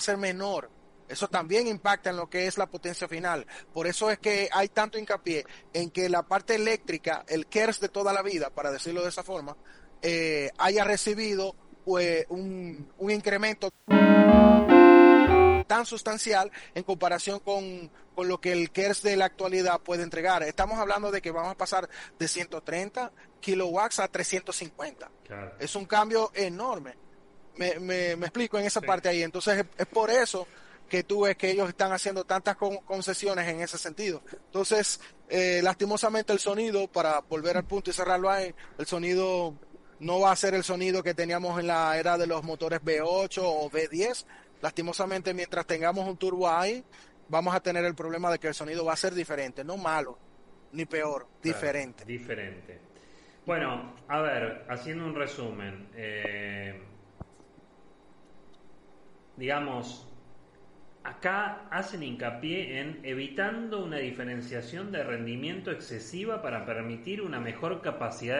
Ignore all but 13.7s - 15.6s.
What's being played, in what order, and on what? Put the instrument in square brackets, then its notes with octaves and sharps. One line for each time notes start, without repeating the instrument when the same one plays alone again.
[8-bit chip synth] G3 C#4 D#4 [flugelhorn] G#3
[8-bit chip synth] C#2 A#3
[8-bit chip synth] C4 D4 C5 [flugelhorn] F4
[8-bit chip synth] E2 G5 [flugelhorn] F#4